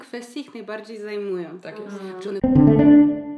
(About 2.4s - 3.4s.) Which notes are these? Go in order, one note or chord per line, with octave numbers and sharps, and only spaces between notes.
C4
D3
A3
D4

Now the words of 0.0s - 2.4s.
kwestie ich najbardziej zajmują. Tak jest. Mhm. Czy one